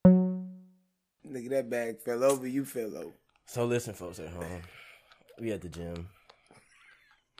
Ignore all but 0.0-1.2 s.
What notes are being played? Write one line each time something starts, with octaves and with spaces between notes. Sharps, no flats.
F#3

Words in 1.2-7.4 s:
Nigga, that bag fell over, you fell over. So listen, folks at home. We at the gym.